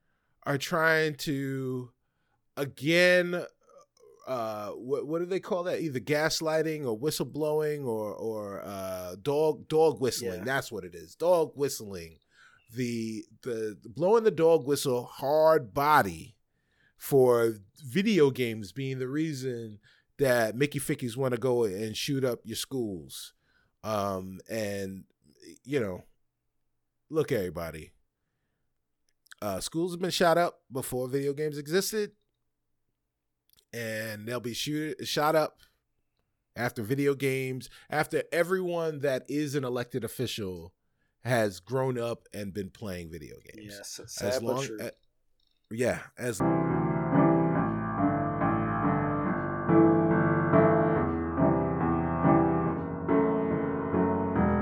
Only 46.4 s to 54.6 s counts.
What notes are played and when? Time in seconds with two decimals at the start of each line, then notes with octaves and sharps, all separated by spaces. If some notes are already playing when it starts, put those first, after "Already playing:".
Already playing: D2 C3 E3 G3
46.70 D2
47.12 C3 E3 G3
47.55 A1
47.98 G2 D3
48.41 A1
48.83 G2 D3
49.25 G1
49.68 G2 E3 A3 E4
50.10 G1
50.53 G2 E3 A3 E4
50.96 E2
51.37 C3 E3 G3
51.80 E2
52.23 C3 E3 G3
52.66 F#1
53.08 F#2 F#3 A3
53.50 F#1
53.92 F#2 F#3 A3
54.35 E1